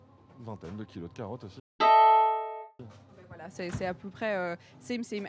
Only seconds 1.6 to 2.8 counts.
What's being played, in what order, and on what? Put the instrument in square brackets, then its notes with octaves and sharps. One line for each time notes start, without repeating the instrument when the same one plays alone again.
[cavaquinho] A4 D#5 E5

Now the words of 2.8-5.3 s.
Ben Voilà, c'est c'est à peu près euh, same same.